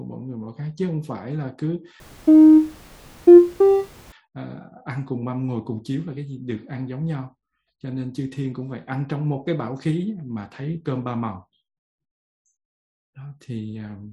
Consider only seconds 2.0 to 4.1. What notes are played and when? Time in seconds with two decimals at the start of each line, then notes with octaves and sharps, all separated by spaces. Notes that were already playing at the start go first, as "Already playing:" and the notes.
2.27 D#4
3.27 F4
3.60 G4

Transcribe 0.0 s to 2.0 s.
mỗi người mỗi khác chứ không phải là cứ